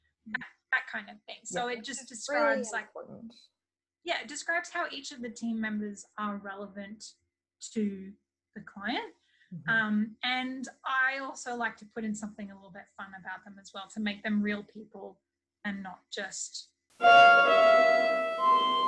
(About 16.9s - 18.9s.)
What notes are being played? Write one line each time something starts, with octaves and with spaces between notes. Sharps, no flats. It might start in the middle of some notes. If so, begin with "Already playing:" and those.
C#5 F5
E5
C6